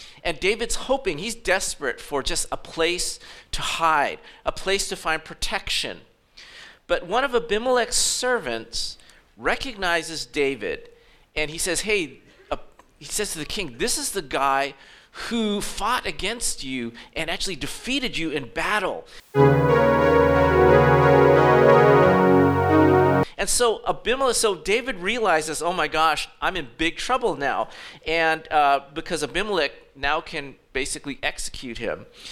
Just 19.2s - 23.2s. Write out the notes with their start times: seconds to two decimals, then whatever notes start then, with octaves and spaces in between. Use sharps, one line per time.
19.34 D#2 C#3 G#4 B4
19.67 A#4 C#5
20.01 A#4 C#5
20.34 F#4 A#4
20.68 G#4 B4
21.01 A#4 C#5
21.35 B4 D#5
21.68 A#4 C#5
22.01 F#2 C#3 F#4 A#4
22.68 D#4 F#4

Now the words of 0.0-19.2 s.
And David's hoping, he's desperate for just a place to hide, a place to find protection. But one of Abimelech's servants recognizes David and he says, Hey, uh, he says to the king, This is the guy who fought against you and actually defeated you in battle.